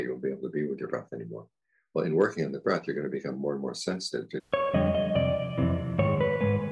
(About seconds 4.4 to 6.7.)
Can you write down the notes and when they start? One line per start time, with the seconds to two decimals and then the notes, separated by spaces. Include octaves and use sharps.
4.54 C#5
4.74 F2 D3 G3 D#5
4.95 D#5
5.15 F2 C3 D5
5.58 F2 C3 E3
5.98 G#2 D#3 G#3 C#5
6.21 B4
6.41 G#2 D#3 G#3 B4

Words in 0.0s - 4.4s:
You won't be able to be with your breath anymore. Well, in working on the breath, you're going to become more and more sensitive to